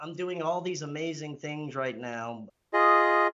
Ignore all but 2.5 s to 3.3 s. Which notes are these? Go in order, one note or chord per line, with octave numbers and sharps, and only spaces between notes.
F4 G#4 D#5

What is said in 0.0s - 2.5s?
I'm doing all these amazing things right now